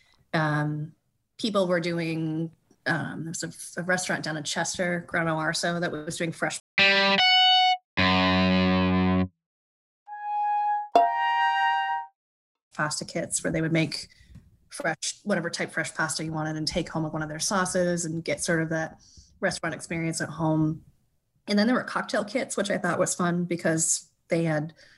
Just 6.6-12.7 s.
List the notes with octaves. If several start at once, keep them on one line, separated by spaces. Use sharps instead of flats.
G3
F#5
F#2
G#5
F5 G5 A#5